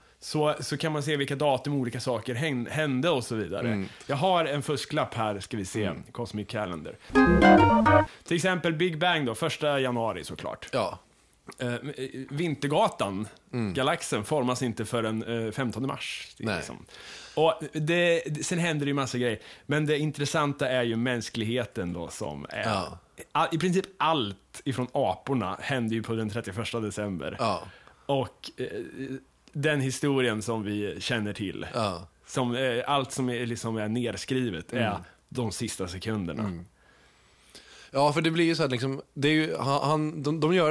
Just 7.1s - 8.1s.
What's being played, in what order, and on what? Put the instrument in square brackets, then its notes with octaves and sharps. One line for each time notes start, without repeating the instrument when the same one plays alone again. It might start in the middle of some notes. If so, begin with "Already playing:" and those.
[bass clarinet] C4 [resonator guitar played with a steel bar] G#4 C5
[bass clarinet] C#2 [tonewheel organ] F3
[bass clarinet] G3 [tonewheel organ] D#4 F4 [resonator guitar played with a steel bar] C5 F5 F#5
[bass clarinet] G2 [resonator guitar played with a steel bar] A#4 A#5
[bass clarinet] A3 [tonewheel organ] D5
[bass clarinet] G2 [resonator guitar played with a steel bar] D#4 [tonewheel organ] D5 D#5 F#5